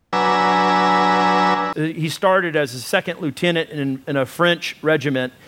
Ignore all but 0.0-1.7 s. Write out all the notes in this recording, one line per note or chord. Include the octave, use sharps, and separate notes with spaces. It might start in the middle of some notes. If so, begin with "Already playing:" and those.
F#3 D4 B4 G#5 A#5 E6